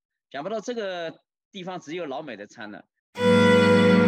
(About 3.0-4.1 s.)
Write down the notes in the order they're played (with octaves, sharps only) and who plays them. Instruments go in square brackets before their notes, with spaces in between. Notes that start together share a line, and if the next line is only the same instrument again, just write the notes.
[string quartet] G#2 F#3 A#3 B4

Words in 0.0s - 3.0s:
想不到这个地方只有老美的餐了。